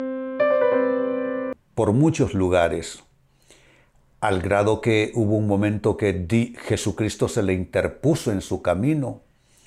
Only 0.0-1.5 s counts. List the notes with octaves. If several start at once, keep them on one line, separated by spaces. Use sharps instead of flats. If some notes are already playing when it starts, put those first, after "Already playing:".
Already playing: C4
D5
C5
B4
C4 C5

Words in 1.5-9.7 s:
por muchos lugares al grado que hubo un momento que Jesucristo se le interpuso en su camino,